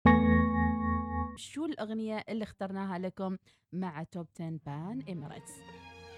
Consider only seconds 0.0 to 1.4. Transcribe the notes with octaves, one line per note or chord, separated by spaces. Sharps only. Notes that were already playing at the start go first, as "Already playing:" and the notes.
E2 A3 B3 G#5 C#6 A#6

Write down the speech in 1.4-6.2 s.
شو الأغنية اللي اخترناها لكم مع top 10 Pan Emirates